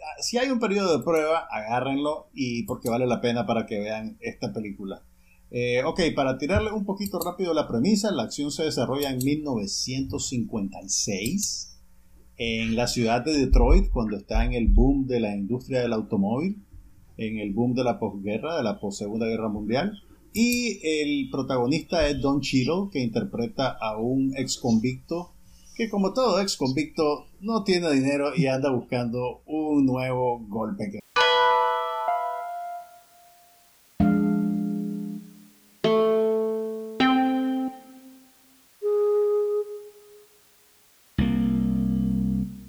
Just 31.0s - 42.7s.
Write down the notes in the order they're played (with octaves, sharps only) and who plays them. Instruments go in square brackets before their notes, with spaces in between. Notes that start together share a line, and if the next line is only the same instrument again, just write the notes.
[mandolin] B4 E5 [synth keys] A5 D6
[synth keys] F5
[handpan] F3 G#3 D4 F5
[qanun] A3
[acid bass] C4 [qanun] G5
[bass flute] G#4
[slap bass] C2 A#3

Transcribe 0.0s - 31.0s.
si hay un periodo de prueba, agárrenlo y porque vale la pena para que vean esta película. Eh, ok, para tirarle un poquito rápido la premisa, la acción se desarrolla en 1956 en la ciudad de Detroit, cuando está en el boom de la industria del automóvil, en el boom de la posguerra, de la post-segunda guerra mundial. Y el protagonista es Don Cheadle, que interpreta a un ex convicto que como todo ex convicto no tiene dinero y anda buscando un nuevo golpe que